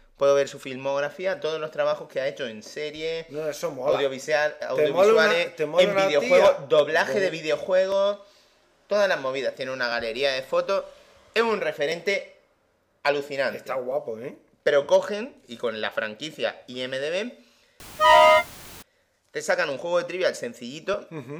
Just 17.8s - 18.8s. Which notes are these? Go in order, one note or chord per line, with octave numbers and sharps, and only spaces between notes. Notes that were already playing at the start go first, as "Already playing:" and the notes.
D#5 F5 A#5 B5